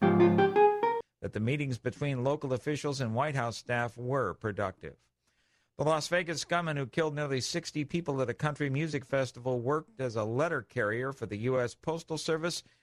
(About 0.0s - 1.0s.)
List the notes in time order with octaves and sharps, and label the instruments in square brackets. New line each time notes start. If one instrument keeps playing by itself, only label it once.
[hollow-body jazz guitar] G#2 F3 G4
F4
G4
G#4
A#4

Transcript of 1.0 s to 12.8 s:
that the meetings between local officials and White House staff were productive. The Las Vegas gunman who killed nearly 60 people at a country music festival worked as a letter carrier for the U.S. Postal Service,